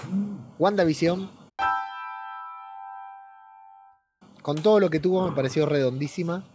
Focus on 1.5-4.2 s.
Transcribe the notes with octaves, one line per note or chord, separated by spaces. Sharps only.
G5 A5 B5 E6 G6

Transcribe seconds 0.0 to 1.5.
WandaVision,